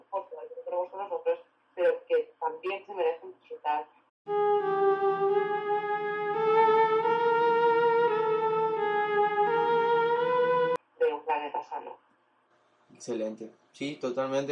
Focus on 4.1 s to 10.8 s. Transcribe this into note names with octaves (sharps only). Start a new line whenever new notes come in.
G#4
G4
G#4
A4
A#4
A4
G#4
A#4
B4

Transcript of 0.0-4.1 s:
mejor todavía no tenemos con nosotros, pero que también se merecen disfrutar